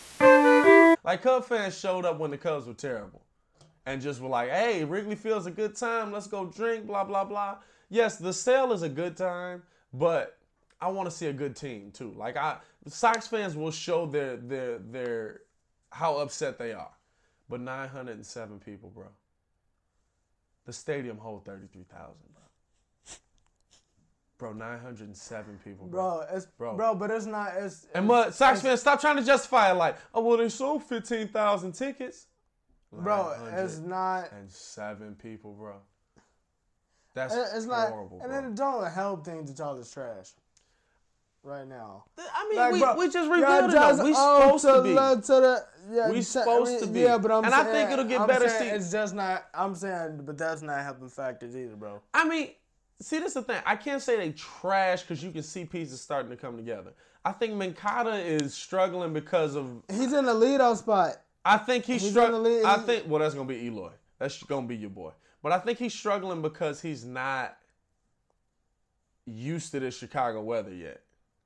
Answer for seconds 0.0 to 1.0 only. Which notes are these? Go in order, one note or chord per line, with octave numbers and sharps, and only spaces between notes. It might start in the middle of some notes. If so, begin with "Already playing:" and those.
D4 C5
B4
E4 G4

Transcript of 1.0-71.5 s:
Like Cub fans showed up when the Cubs were terrible. And just were like, hey, Wrigley Field's a good time. Let's go drink, blah, blah, blah. Yes, the sale is a good time, but I want to see a good team too. Like I Sox fans will show their their their how upset they are. But 907 people, bro. The stadium hold 33,000, bro. Bro, 907 people, bro. bro. It's Bro. bro. but it's not. It's And but Sox fans, stop trying to justify it like, oh well, they sold 15,000 tickets. Bro. It's not. And seven people, bro. That's It's not. horrible, and bro. then don't help things that y'all is trash. Right now. I I mean, Like, we, bro, we just y'all rebuilding just them. We own supposed to be. to the, yeah, We sa- supposed to be. Yeah, but I'm And I think it'll get I'm better see- It's just not. I'm saying, but that's not helping factors either, bro. I mean, see, this is the thing. I can't say they trash because you can see pieces starting to come together. I think Moncada is struggling because of. He's in the lead-off spot. I think he's, He's struggling. in I think well, that's gonna be Eloy. That's gonna be your boy. But I think he's struggling because he's not used to the Chicago weather yet.